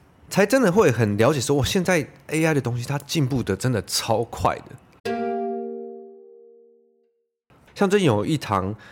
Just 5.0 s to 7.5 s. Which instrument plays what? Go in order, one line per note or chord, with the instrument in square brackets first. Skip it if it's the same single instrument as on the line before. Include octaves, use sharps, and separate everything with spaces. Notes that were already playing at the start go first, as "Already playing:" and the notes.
[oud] A#3 G4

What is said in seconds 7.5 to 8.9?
像最近有一堂